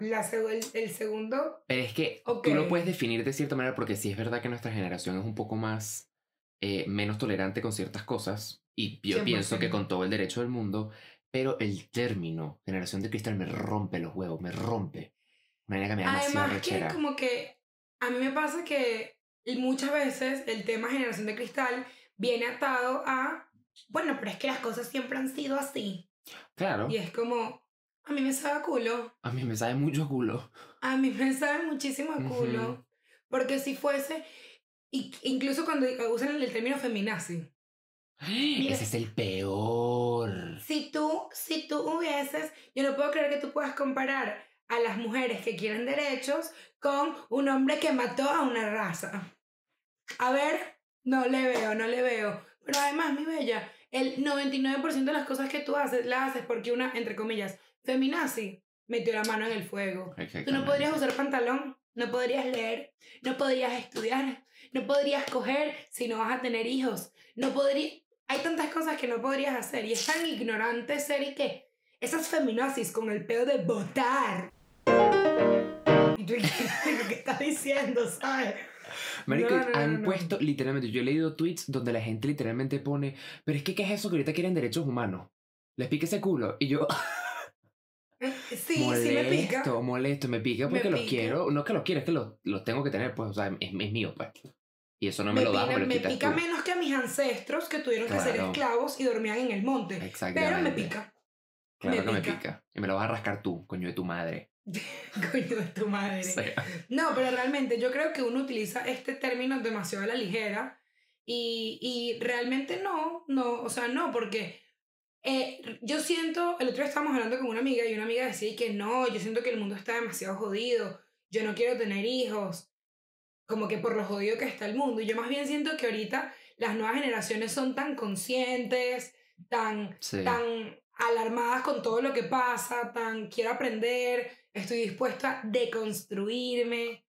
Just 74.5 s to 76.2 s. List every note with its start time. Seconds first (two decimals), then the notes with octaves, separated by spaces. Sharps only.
74.87 A#2 G3 A#3 C5
74.99 G#4
75.12 G4
75.25 D#4
75.37 A#2 G3 A#3
75.86 C3 D#3 G3 A#3 D#4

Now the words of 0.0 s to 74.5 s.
La seg- el, el segundo, Pero es que tú lo puedes definir de cierta manera porque sí es verdad que nuestra generación es un poco más, eh, menos tolerante con ciertas cosas. Y yo 100%. pienso que con todo el derecho del mundo, pero el término generación de cristal me rompe los huevos, me rompe. Manera que me da además que como que a mí me pasa que muchas veces el tema generación de cristal viene atado a, bueno, pero es que las cosas siempre han sido así. Claro, Y es como, a mí me sabe a culo, a mí me sabe mucho culo. a mí me sabe muchísimo a culo. Ujú. Porque si fuese, y, incluso cuando usan el término feminazi, Ese es el peor. Si tú, si tú hubieses, yo no puedo creer que tú puedas comparar a las mujeres que quieren derechos con un hombre que mató a una raza. A ver, no le veo, no le veo. Pero además, mi bella, el 99% de las cosas que tú haces, las haces porque una, entre comillas, feminazi metió la mano en el fuego. Tú no podrías usar pantalón, no podrías leer, no podrías estudiar, no podrías coger si no vas a tener hijos, no podrías... Hay tantas cosas que no podrías hacer y es tan ignorante ser y que esas feminazis con el pedo de votar.